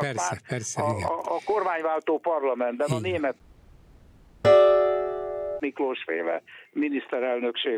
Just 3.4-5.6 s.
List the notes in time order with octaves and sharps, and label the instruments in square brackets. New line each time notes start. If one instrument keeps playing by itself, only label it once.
[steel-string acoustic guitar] F#4 G#4 D5 E5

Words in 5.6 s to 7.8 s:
Miklós féle miniszterelnökség